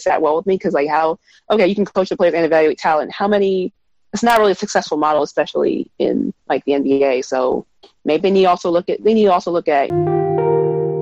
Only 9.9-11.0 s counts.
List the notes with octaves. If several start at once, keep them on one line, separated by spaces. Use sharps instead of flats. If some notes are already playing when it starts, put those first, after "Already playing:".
Already playing: G2 D#3 F4
G4
A#4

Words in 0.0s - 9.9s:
sat well with me because like how okay you can coach the players and evaluate talent. How many? It's not really a successful model, especially in like the NBA. So maybe they need also look at they need to also look at